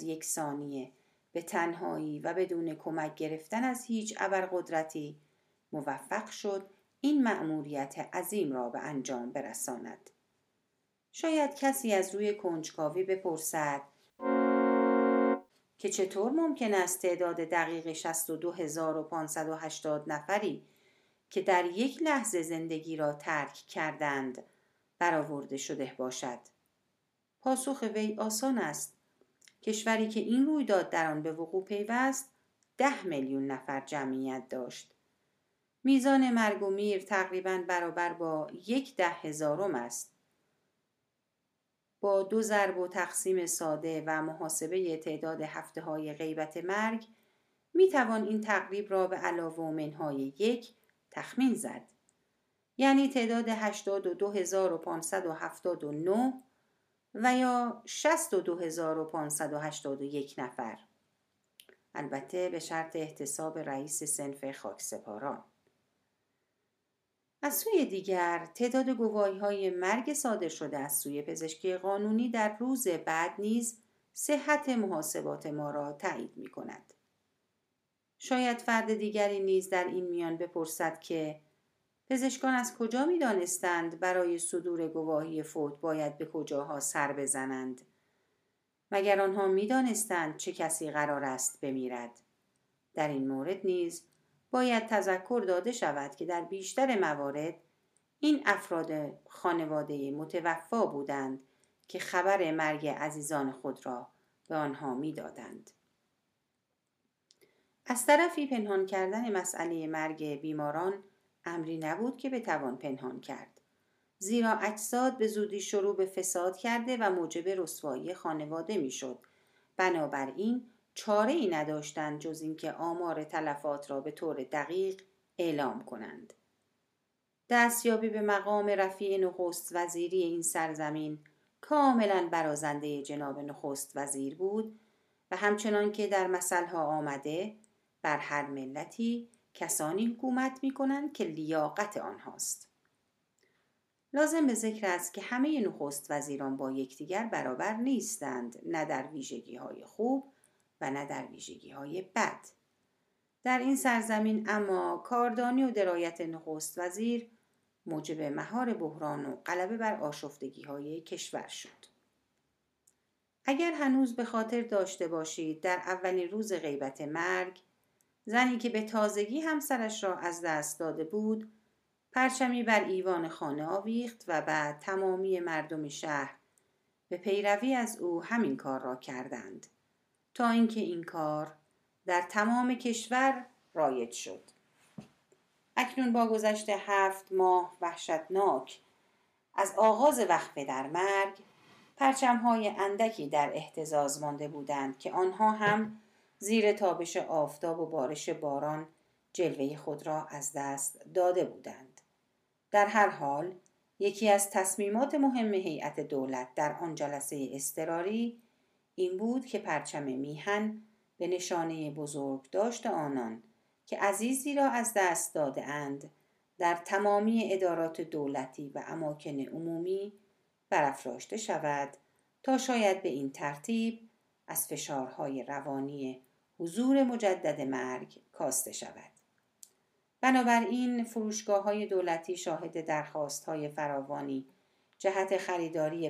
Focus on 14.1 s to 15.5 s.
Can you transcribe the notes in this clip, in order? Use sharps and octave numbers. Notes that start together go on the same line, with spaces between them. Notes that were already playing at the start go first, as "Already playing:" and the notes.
A#3 C#4 F#4 A#4 C5